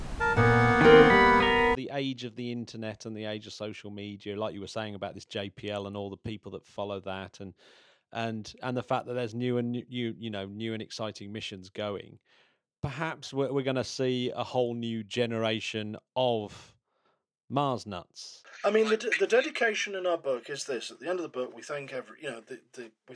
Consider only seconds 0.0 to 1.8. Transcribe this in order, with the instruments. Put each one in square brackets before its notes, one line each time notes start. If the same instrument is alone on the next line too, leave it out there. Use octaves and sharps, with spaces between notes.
[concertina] A#4 A5
[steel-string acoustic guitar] A#2 [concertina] A#3 B3 F#5
[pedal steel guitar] D#3 C4 [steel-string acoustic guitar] A#4 G5
[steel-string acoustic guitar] G3 [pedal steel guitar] B5
[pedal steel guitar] B3 A#4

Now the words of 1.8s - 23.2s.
the age of the internet and the age of social media, like you were saying about this JPL and all the people that follow that, and and and the fact that there's new and new you know new and exciting missions going perhaps we're, we're going to see a whole new generation of mars nuts i mean the, the dedication in our book is this at the end of the book we thank every you know the, the, we